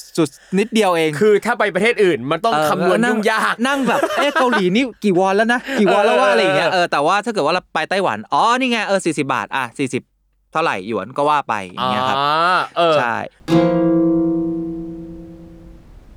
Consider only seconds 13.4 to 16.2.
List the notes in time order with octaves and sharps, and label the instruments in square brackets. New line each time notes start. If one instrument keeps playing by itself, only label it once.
[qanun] E3 F3 A#3